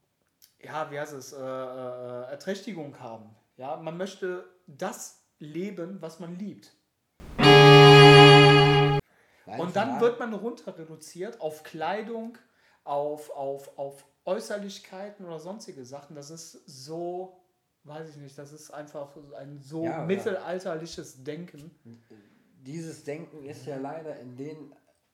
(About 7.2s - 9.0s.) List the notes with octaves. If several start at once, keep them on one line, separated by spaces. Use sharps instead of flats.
D3 G#4